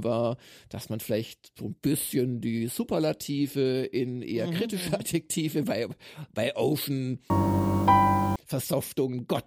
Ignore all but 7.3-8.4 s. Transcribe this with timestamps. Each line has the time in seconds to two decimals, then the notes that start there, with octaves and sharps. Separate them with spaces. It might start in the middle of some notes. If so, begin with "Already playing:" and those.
Already playing: G1 F#2 E3 G3 A#5 C#6
7.88 G5 B5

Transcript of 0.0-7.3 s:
war, dass man vielleicht so ein bisschen die Superlative in eher mhm, kritische. Adjektive bei, bei Ocean